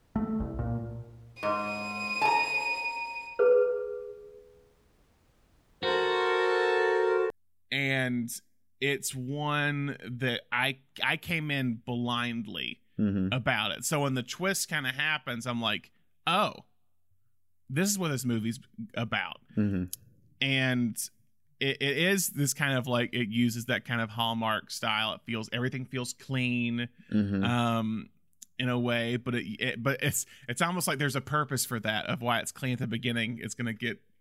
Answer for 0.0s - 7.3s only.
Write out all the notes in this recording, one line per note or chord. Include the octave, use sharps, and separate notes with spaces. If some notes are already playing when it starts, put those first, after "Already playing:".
A3
C2
A#2
G#2 D#7
A5 A#5
G#4 B4
F#4 A4 A#4 C5 A5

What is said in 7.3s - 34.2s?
and it's one that I I came in blindly Mhm. about it. So when the twist kind of happens, I'm like, oh, this is what this movie's about. Mhm. And it, it is this kind of like it uses that kind of hallmark style. It feels everything feels clean, Mhm. um, in a way, but it, it but it's it's almost like there's a purpose for that of why it's clean at the beginning. It's gonna get